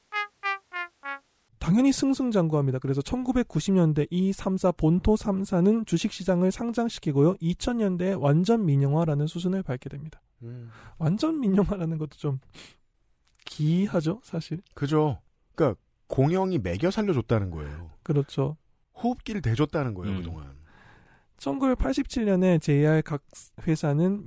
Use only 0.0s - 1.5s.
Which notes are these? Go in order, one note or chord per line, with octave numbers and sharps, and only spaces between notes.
G#4
G4
F4
C#4